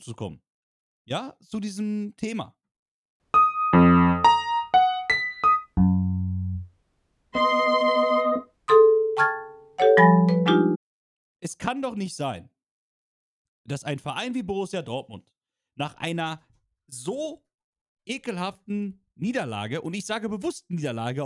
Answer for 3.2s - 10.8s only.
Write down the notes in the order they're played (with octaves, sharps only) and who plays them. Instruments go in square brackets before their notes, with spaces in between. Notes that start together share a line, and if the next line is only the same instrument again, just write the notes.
[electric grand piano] D#6
F2
A#5
F#5
B6
D#6
[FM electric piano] F#2
[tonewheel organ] B3 D#5 [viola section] C6
[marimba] G#4 A4 C6 D#6
G5 A5 C#6 F6 G#6 A6
G4 A4 C#5 F#5
F3 G3 G#5 B5 A6 A#6
B4
G3 G#3 D4 D#4 F4 G4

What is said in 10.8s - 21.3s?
Es kann doch nicht sein, dass ein Verein wie Borussia Dortmund nach einer so ekelhaften Niederlage, und ich sage bewusst Niederlage,